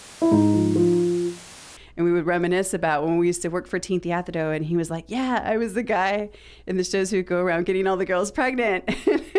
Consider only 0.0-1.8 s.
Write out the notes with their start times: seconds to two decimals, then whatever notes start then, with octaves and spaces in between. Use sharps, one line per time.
0.22 E4
0.31 G#2 D#4
0.54 F3
0.76 F3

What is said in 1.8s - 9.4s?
And we would reminisce about when we used to work for Teen Teatro. And he was like, Yeah, I was the guy in the shows who would go around getting all the girls pregnant.